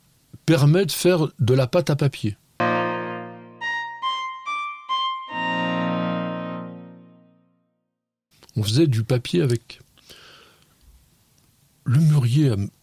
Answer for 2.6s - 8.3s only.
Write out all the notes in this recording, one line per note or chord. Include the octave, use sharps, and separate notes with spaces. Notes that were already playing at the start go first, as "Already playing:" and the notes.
Already playing: A#2 F3 A#3 D#4
A#5
C6
D6
C6
A#2 F3 C4 D#4 A#5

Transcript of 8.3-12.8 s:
On faisait du papier avec. Le mûrier à,